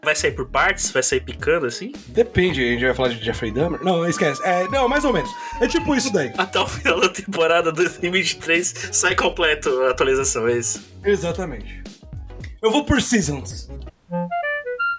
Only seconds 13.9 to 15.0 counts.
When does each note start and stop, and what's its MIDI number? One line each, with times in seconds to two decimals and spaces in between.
14.11 14.25 53
14.31 14.38 77
14.43 14.58 74
14.66 14.74 71
14.79 14.93 89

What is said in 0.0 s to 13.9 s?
Vai sair por partes? Vai sair picando assim? Depende, a gente vai falar de Jeffrey Dahmer? Não, esquece. É, não, mais ou menos. É tipo isso daí. Até o final da temporada 2023 sai completo a atualização, é isso? Exatamente. Eu vou por seasons.